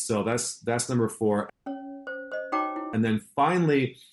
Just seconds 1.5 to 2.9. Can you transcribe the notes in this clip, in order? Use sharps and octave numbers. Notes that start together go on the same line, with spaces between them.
C#4 C#5
C5
C5 D#5
D#4 F#4 C#5 G5 A#5 D6
E4